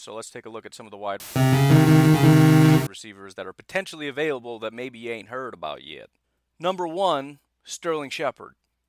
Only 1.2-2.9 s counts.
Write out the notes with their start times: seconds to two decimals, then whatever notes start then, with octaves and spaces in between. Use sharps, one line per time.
1.36 C3
1.53 C#3
1.70 C3 D#3
1.87 C3 D#3
2.04 D#3
2.14 C#3
2.23 C3 D#3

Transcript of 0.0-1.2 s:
so let's take a look at some of the wide